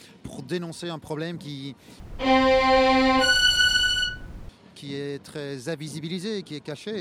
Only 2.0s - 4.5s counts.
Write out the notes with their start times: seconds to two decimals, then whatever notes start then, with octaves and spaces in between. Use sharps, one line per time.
2.22 C4
3.23 F#6